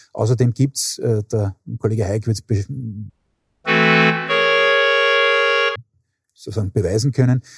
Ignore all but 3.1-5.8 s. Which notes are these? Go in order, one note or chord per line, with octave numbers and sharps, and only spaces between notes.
E3 A3 C4 F#4 A4 B4
G#4 A#4 C#5 C#6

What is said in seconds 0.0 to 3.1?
Außerdem gibt's, äh, der Kollege Heik wird